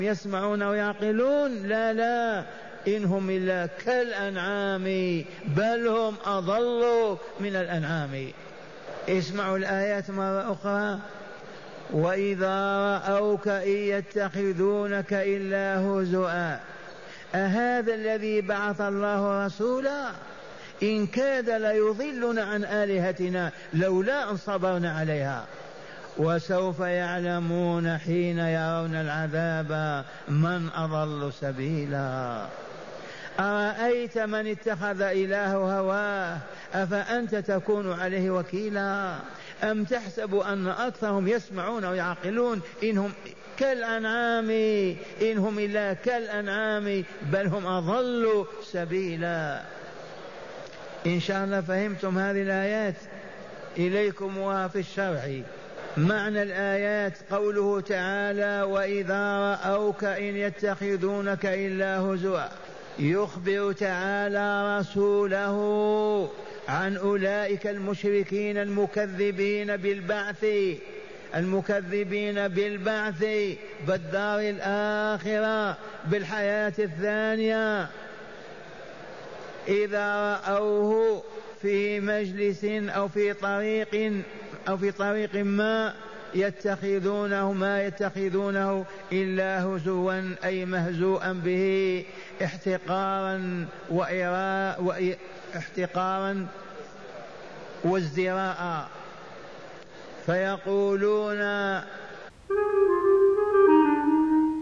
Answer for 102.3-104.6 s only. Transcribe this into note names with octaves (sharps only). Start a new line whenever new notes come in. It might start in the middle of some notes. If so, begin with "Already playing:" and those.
G4
G#4
G4
F4
G4
G4
G#4
G4
D#4
D4
D#4
D#4